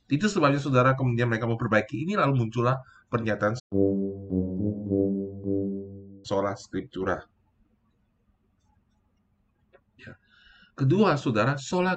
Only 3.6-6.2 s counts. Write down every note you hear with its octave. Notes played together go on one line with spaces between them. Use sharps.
G2
F#2
G#2
G2
G2